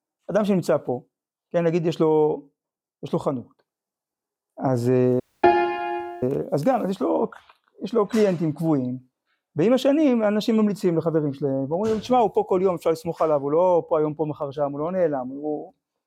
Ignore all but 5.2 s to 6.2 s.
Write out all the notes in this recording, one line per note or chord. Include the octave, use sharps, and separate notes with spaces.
F4 G#5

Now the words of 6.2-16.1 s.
אז גם, אז יש לו, יש לו קליינטים קבועים, ועם השנים אנשים ממליצים לחברים שלהם, ואומרים, תשמע הוא פה כל יום אפשר לסמוך עליו, הוא לא פה היום פה מחר שם, הוא לא נעלם, הוא,